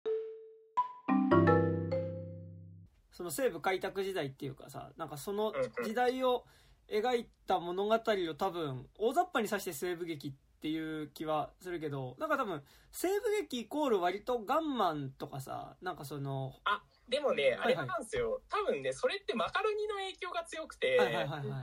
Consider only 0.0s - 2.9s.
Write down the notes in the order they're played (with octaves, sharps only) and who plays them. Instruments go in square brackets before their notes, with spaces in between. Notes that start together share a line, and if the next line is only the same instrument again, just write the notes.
[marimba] A4
B5
G3 C4 D4
G2 E3 E4 F4 D5 C#6
A#4 B4 G#5 E6 A6
C5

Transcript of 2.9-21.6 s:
その西部開拓時代っていうかさ、なんかその時代を描いた物語を多分、大雑把に指して西部劇っていう気はするけど、なんか多分、西部劇イコール割とガンマンとかさ、なんかその、あ、でもね、あれなんですよ。多分ね、それってマカロニの影響が強くて、はいはいはいはい。